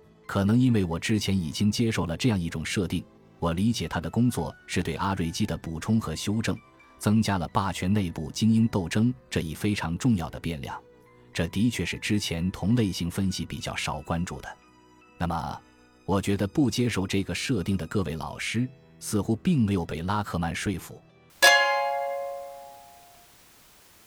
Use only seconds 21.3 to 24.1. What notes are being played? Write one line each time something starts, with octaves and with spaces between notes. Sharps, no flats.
C#5 F5 G#5 C6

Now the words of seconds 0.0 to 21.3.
可能因为我之前已经接受了这样一种设定，我理解他的工作是对阿瑞基的补充和修正。增加了霸权内部精英斗争这一非常重要的变量，这的确是之前同类型分析比较少关注的。那么，我觉得不接受这个设定的各位老师似乎并没有被拉克曼说服。